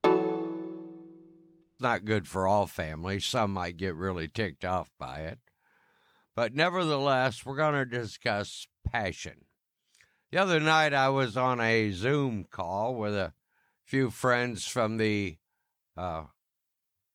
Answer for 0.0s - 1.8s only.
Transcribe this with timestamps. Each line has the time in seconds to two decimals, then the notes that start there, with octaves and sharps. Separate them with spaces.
0.04 E3 F#3 A4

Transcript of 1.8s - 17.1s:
not good for all families. Some might get really ticked off by it. But nevertheless, we're going to discuss passion. The other night, I was on a Zoom call with a few friends from the uh,